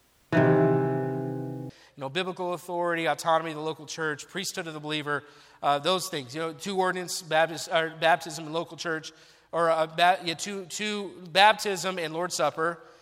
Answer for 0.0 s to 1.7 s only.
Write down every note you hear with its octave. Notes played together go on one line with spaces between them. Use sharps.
C3 D#3 E3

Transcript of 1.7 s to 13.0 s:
You know, biblical authority, autonomy of the local church, priesthood of the believer, uh, those things. You know, two ordinance, Baptist, or baptism and local church, or uh, yeah, two, two baptism and Lord's Supper.